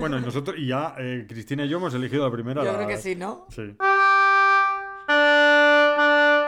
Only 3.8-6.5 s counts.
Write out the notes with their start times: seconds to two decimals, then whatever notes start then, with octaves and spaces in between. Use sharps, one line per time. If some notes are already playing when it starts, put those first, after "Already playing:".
3.82 G4
5.09 D4
5.98 D4